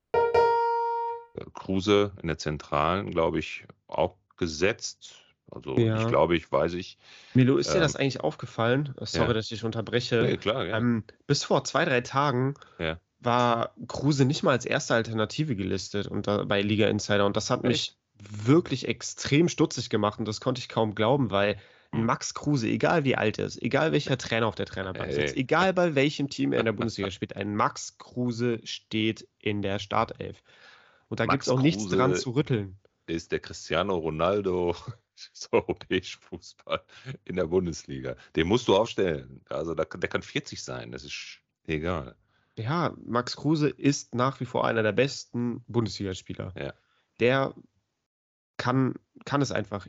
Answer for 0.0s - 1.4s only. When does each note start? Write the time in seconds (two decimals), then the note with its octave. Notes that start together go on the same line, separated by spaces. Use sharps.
0.14 A#4
0.34 A#4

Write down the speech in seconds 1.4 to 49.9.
Kruse in der Zentralen, glaube ich, auch gesetzt. Also ja. ich glaube, ich weiß ich. Milo, ist dir das ähm, eigentlich aufgefallen? Sorry, ja. dass ich dich unterbreche. Nee, klar, ja. Ähm, bis vor zwei, drei Tagen war Kruse nicht mal als erste Alternative gelistet und da, bei Liga Insider. Und das hat mich wirklich extrem stutzig gemacht und das konnte ich kaum glauben, weil hm. Max Kruse, egal wie alt er ist, egal welcher Trainer auf der Trainerbank sitzt, egal bei welchem Team er in der Bundesliga spielt, ein Max Kruse steht in der Startelf. Und da gibt es auch Kruse nichts dran zu rütteln. Ist der Cristiano Ronaldo des europäischen Fußball in der Bundesliga. Den musst du aufstellen. Also der, der kann 40 sein, das ist egal. Ja, Max Kruse ist nach wie vor einer der besten Bundesligaspieler. Ja. Der kann, kann es einfach.